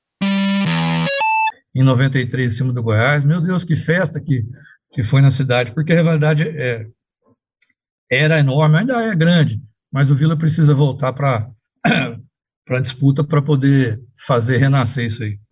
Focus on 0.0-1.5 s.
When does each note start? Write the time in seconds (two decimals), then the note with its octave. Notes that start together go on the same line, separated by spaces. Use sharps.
0.22 G3
0.66 E2
1.06 C#5
1.21 A5